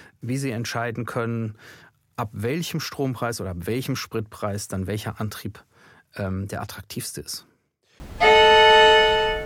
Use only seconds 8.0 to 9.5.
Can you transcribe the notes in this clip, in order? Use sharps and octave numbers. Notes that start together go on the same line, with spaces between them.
A4 D#5 F#5 A5